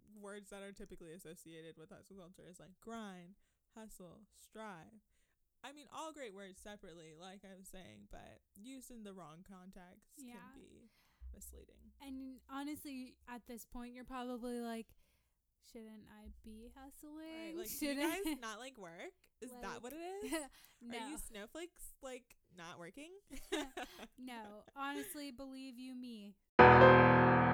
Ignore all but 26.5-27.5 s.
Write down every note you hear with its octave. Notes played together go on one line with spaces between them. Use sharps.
E1 E2 B2 B4
C5